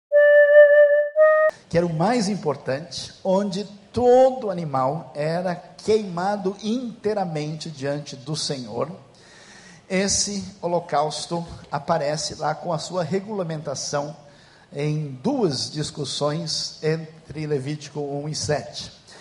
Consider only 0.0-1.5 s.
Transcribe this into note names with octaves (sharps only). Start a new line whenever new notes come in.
D5
D#5